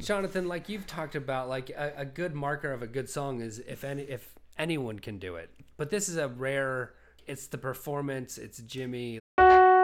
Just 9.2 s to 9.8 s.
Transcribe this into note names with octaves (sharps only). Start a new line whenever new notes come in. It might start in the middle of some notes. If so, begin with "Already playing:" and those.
F#4